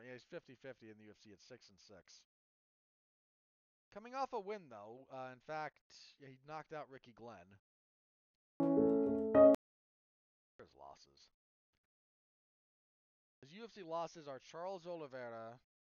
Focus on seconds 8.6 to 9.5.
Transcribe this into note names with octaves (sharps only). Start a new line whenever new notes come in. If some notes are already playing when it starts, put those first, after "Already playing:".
Already playing: E3 C#4
A3
A3
C#4 D#5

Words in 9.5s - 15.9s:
There's losses. His UFC losses are Charles Oliveira,